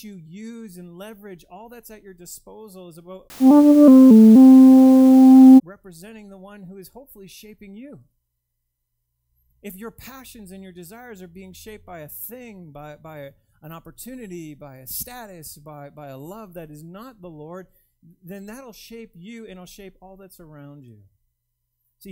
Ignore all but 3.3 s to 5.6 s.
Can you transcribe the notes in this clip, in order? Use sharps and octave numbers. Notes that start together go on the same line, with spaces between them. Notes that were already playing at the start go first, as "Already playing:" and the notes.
C4
D4
D4
D4
C4
A3
C4